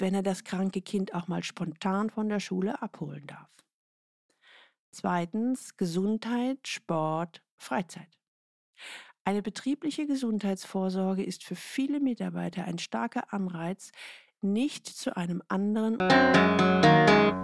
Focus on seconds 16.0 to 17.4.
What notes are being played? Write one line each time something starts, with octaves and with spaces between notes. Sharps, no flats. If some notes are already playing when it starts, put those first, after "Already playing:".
Already playing: F#3
F#2 C4
F#2 G#3
F#3
D#3 A#3
F#2 G#3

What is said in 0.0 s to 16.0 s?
wenn er das kranke Kind auch mal spontan von der Schule abholen darf? Zweitens Gesundheit, Sport, Freizeit. Eine betriebliche Gesundheitsvorsorge ist für viele Mitarbeiter ein starker Anreiz, nicht zu einem anderen